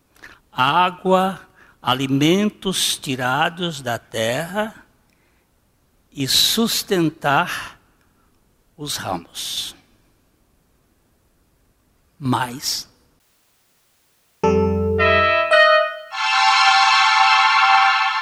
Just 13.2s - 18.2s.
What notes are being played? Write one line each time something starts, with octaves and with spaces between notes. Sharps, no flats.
F2 G3 A4
E4 D#5 E5
D#5 E5 F#6
G5 A5 C6 C#6 E6 F6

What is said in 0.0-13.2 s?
água, alimentos tirados da terra e sustentar os ramos. Mais